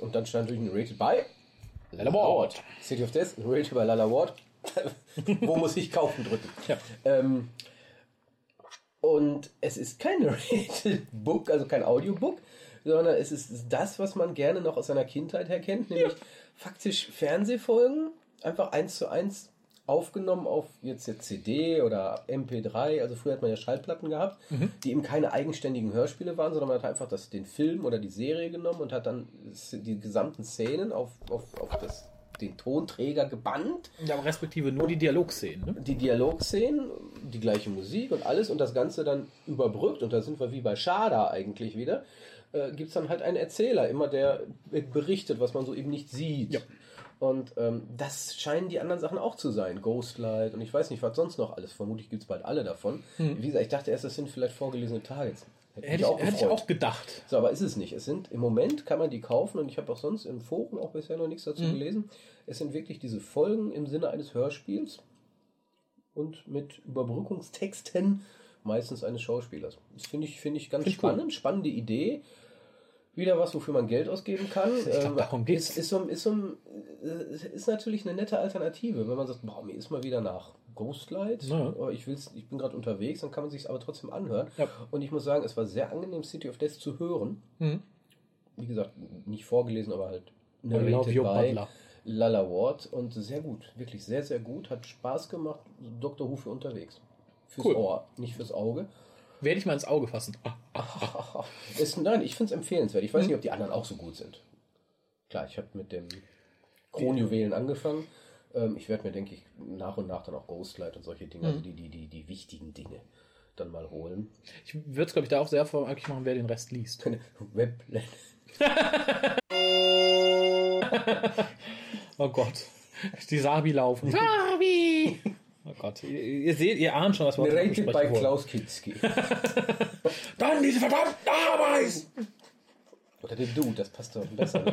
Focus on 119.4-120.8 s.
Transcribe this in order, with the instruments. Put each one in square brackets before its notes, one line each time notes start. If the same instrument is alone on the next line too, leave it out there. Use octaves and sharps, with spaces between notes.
[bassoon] F#3 [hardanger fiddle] F5